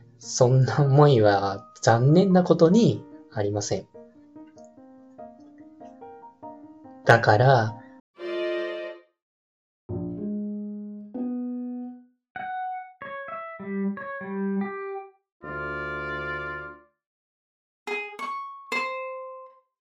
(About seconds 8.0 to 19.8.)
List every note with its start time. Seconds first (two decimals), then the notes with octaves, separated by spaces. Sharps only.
8.19 F4 A4 C5 D5 D#5
9.89 A#1
10.17 G#3
11.14 B3
12.36 F#5
13.02 C#5
13.28 E5
13.60 G3
13.97 C#5
14.21 G3
14.61 G4
15.43 D2 F4 D5
17.87 G#4
18.19 C#6
18.72 C5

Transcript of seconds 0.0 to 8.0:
そんな思いは残念なことにありません。だから、